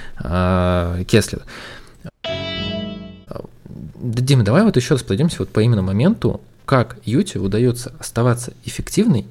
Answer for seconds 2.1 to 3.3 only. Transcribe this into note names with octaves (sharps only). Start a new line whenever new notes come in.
F#1 F#2 C#3 F#3 E4
G#1 F#2 D#3 G#3